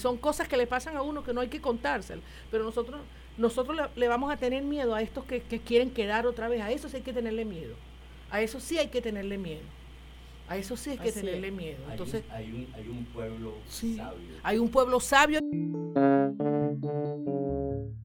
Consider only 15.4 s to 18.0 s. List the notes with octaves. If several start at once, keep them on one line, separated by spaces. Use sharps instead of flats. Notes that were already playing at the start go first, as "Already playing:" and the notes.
Already playing: D4
E3
A4
C#3 C#4
G#3
D3 A3
C#3
D3 D4
D4
C#3 F#3
D2
A2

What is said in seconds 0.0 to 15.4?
son cosas que le pasan a uno que no hay que contárselas. Pero nosotros nosotros le, vamos a tener miedo a estos que, quieren quedar otra vez. A eso sí hay que tenerle miedo. A eso sí hay que tenerle miedo. A eso sí hay que tenerle miedo. Entonces, hay, un, hay un, pueblo sabio. Hay un pueblo sabio